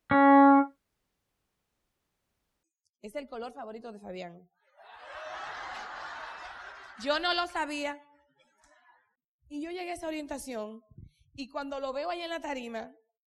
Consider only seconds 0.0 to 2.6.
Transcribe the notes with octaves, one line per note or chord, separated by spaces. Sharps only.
C#4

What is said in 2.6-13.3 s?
Es el color favorito de Fabián. Yo no lo sabía. Y yo llegué a esa orientación y cuando lo veo ahí en la tarima,